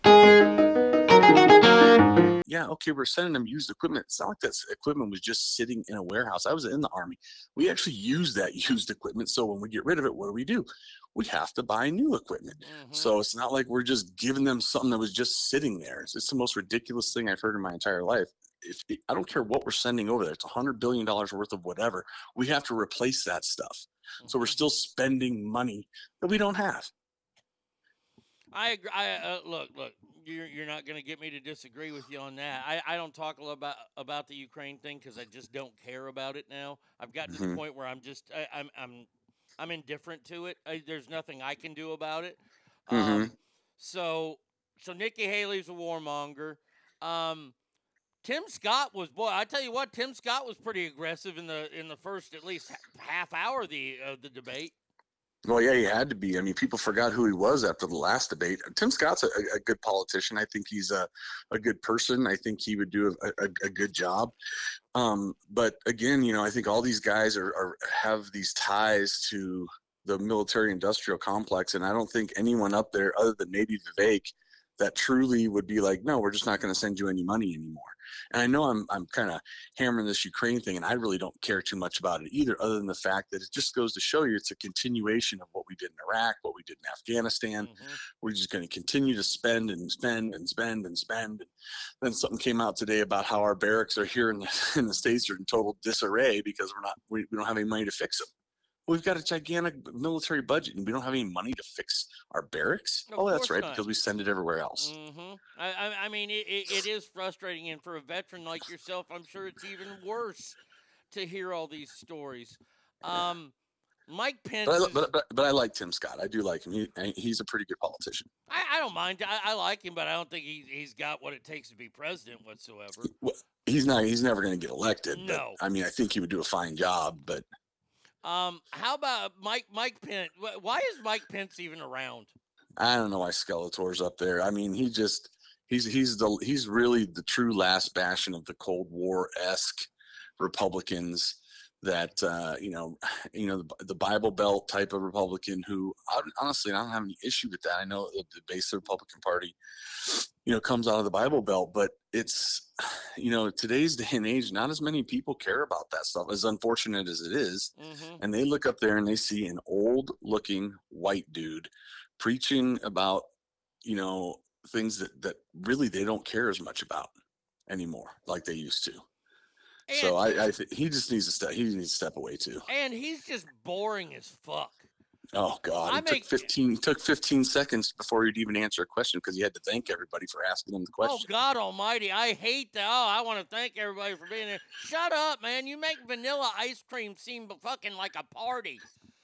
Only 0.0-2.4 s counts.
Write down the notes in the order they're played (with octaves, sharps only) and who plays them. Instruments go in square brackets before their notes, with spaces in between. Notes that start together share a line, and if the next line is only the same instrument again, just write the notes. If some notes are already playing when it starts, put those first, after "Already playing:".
[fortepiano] G#3 [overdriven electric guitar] G#4
[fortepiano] G#3
D#4
D#4
B3
D#4
[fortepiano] F#3 [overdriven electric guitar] A#4
[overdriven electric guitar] G#4
[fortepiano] D#3
[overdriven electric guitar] F#4
[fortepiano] D#3 [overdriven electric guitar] G#4
[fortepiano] F#3 [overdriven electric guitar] A#3
[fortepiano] D4
G#2
F3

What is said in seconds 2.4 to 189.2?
Yeah okay we're sending them used equipment. It's not like that equipment was just sitting in a warehouse. I was in the army. We actually use that used equipment so when we get rid of it what do we do we have to buy new equipment so it's not like we're just giving them something that was just sitting there it's, it's the most ridiculous thing i've heard in my entire life if I don't care what we're sending over there, it's a hundred billion dollars worth of whatever. We have to replace that stuff. So we're still spending money that we don't have. I agree. I uh, look, look. You're you're not going to get me to disagree with you on that. I, I don't talk a lot about about the Ukraine thing because I just don't care about it now. I've gotten to the Mhm. point where I'm just I, I'm I'm I'm indifferent to it. I, there's nothing I can do about it. Um, so so Nikki Haley's a warmonger. Um, Tim Scott was boy. I tell you what, Tim Scott was pretty aggressive in the in the first at least half hour of the of the debate. Well, yeah, he had to be. I mean, people forgot who he was after the last debate. Tim Scott's a, a good politician. I think he's a, a good person. I think he would do a, a, a good job. Um, but again, you know, I think all these guys are, are have these ties to the military industrial complex, and I don't think anyone up there other than maybe Vivek that truly would be like, no, we're just not going to send you any money anymore. And I know I'm I'm kind of hammering this Ukraine thing, and I really don't care too much about it either, other than the fact that it just goes to show you it's a continuation of what we did in Iraq, what we did in Afghanistan. Mm-hmm. We're just going to continue to spend and spend and spend and spend. And then something came out today about how our barracks are here in the, in the states are in total disarray because we're not we, we don't have any money to fix them. We've got a gigantic military budget, and we don't have any money to fix our barracks. Of oh, that's right, not. because we send it everywhere else. hmm I, I, I mean, it, it, it is frustrating, and for a veteran like yourself, I'm sure it's even worse to hear all these stories. Um, Mike Pence. But I, is- but, but, but I like Tim Scott. I do like him. He, he's a pretty good politician. I, I don't mind. I, I like him, but I don't think he, he's got what it takes to be president whatsoever. Well, He's not. He's never going to get elected. No. But, I mean, I think he would do a fine job. But Um, how about Mike Mike Pence? Why is Mike Pence even around? I don't know why Skeletor's up there. I mean, he just he's he's the he's really the true last bastion of the Cold War esque Republicans that uh, you know you know the, the Bible Belt type of Republican who honestly I don't have any issue with that. I know the, the base of the Republican Party you know comes out of the Bible Belt, but it's you know today's day and age, not as many people care about that stuff. As unfortunate as it is, Mm-hmm. and they look up there and they see an old looking white dude preaching about you know things that that really they don't care as much about anymore like they used to so i i think he just needs to step he needs to step away too And he's just boring as fuck. oh god I it make- took 15 took 15 seconds before he'd even answer a question because he had to thank everybody for asking him the oh, question. Oh God Almighty! I hate that. Oh, I want to thank everybody for being there. Shut up, man! You make vanilla ice cream seem fucking like a party.